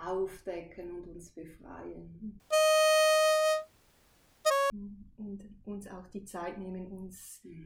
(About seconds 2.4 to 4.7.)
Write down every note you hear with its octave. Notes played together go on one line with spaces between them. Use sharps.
D#5
D#5
C#5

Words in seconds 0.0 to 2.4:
aufdecken und uns befreien.